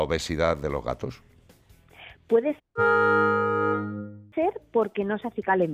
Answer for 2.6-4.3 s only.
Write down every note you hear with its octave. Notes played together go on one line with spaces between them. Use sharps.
G#2 G#4 A#4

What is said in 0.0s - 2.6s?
obesidad de los gatos? Puede